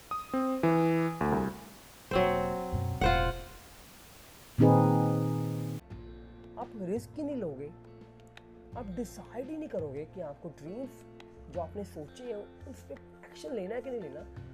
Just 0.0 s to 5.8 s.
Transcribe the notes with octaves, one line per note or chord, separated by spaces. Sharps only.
D#6
C4
E3
D2
C2
E1 F#3 A#3 C4 C5
F#2 B2
E1 A2 F4 C5 F#5
A#2 D#3 C4 D#4 G#4 B4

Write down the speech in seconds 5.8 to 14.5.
आप रिस्क ही नहीं लोगे आप डिसाइड ही नहीं करोगे कि आपको ड्रीम्स जो आपने सोचे हैं उस पर एक्शन लेना है कि नहीं लेना